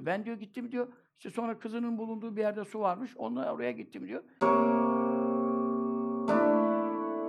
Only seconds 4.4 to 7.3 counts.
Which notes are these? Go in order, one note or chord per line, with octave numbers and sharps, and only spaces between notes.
C3 A#3 C#5
A3 D4 E4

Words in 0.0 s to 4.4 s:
Ben diyor gittim diyor. İşte sonra kızının bulunduğu bir yerde su varmış. Onunla oraya gittim diyor.